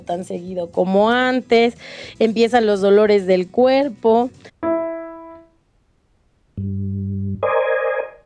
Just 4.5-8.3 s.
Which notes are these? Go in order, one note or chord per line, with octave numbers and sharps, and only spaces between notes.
E4
G2
A#4 C5 D5 D#5 G#5